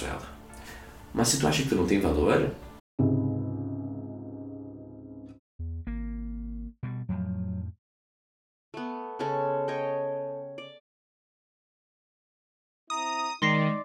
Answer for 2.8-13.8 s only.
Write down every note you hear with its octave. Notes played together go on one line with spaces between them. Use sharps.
C#2 G#2 C3
E2
G#1 A#3
B2 G3
F2 A2 F3 F#3
A3 B3
C#3 G#3 C#4 A4
C#5 D#5 G5
D5
C4 E4 A#5 D#6
D#3 G#3 D#4 D5 C6 A#6 C7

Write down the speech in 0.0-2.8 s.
a ela. Mas se tu acha que tu não tem valor,